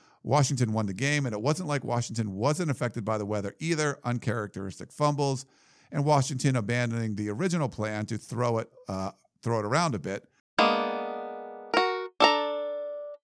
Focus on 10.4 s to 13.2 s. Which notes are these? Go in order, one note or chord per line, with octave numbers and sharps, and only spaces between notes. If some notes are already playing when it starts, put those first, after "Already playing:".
G#3 A#3 B3 D4
F#4 A#4
D4 A4 A#5